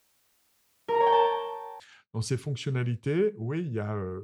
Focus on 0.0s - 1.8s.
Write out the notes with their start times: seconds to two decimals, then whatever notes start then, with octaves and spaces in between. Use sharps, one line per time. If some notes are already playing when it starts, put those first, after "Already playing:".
0.88 A#4
0.94 A#5
1.00 C#5
1.06 G5
1.12 A5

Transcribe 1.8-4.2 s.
Dans ces fonctionnalités, oui, il y a